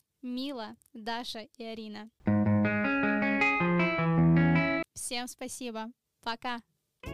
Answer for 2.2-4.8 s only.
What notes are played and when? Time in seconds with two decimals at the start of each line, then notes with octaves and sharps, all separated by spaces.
2.27 G#2
2.46 G#2
2.65 G#3
2.84 C#4
3.03 G#3
3.22 C#4
3.41 G#4
3.60 F3
3.79 E4
3.98 E3
4.18 E2
4.37 C#4
4.55 E4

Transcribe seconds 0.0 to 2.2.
Мила, Даша и Арина.